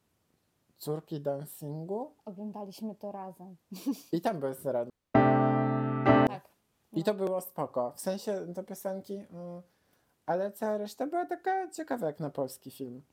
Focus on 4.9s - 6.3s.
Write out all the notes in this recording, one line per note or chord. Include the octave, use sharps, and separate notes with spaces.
C3 A3 D4 G4
C3 A3 D4 G4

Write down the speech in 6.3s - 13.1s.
Tak. I to było spoko. W sensie te piosenki, y, ale cała reszta była taka ciekawa jak na polski film.